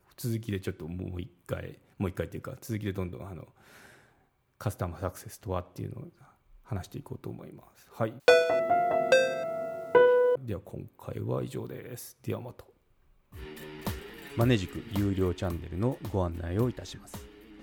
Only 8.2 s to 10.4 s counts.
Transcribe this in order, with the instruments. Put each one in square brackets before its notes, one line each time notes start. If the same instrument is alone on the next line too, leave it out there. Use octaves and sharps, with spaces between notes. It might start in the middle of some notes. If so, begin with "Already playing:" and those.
[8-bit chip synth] B4 [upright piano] E5
[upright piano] E5
F5
E5
[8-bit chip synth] C5
[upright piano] B4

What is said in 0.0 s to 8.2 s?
続きでちょっともう一回もう一回っていうか続きでどんどんあのカスタマーサクセスとはっていうのを話していこうと思います。はい。